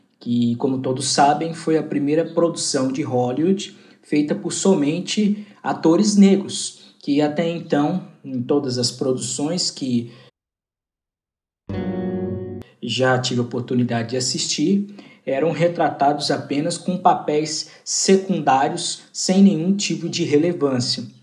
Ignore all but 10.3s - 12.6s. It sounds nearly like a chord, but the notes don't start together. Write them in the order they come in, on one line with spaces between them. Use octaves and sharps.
G2 F#3 A#2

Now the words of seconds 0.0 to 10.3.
que, como todos sabem, foi a primeira produção de Hollywood feita por somente atores negros, que até então, em todas as produções que